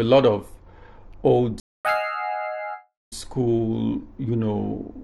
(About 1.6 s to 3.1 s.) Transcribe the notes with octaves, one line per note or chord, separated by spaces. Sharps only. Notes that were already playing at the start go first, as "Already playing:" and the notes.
D#5 F#5 G#5 E6 F6 C7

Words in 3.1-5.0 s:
school, you know,